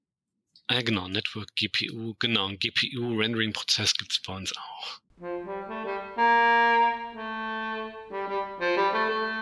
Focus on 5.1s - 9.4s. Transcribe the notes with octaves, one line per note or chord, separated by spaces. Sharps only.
F3
G3
A3
G3
A#3
A3
G3
G3
F3
G3
A3
A3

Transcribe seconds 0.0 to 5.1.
Ah genau, Network, GPU, genau, ein GPU-Rendering-Prozess gibt's bei uns auch.